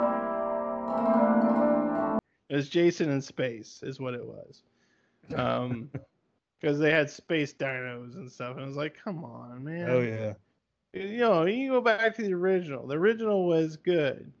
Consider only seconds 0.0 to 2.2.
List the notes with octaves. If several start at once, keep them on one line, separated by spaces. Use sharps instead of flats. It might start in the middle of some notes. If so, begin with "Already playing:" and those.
Already playing: C3 G3 A#3 C4 E4 G4 D5
C3 E3 A3 C4
A#3
C4
A#3 D4
D4
C4
A#3 D4
A2 F3 A3